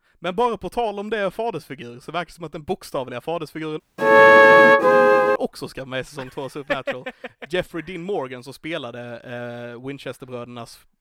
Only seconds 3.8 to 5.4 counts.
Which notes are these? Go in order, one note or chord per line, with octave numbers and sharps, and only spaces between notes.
A4 C#5
G#4 C5